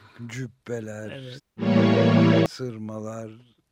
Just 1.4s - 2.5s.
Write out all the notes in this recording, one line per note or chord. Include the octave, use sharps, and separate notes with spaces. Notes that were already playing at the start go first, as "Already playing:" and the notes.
A2 E3 G3 A#3 C#5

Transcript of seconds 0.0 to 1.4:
cübbeler, Evet.